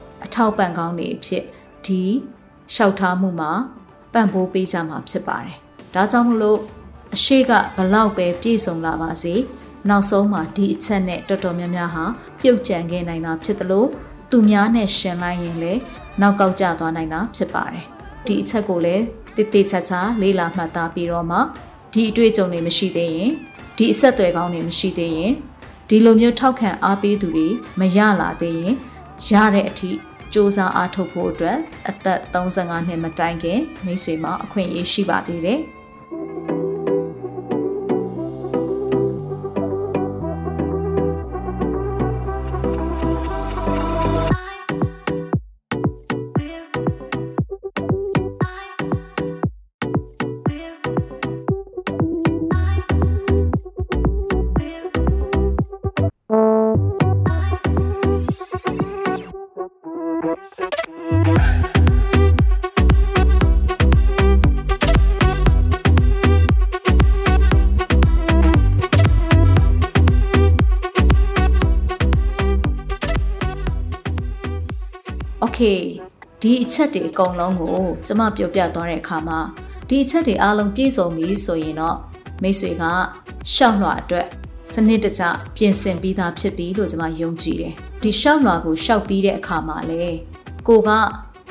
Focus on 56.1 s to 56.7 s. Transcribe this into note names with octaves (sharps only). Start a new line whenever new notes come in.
A3